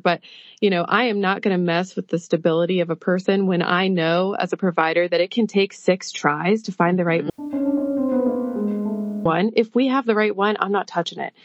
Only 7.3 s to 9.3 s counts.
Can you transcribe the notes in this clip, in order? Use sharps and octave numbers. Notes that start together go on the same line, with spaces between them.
D4
C#4
D4
C#4
C4
B3
A#3
G#3
A3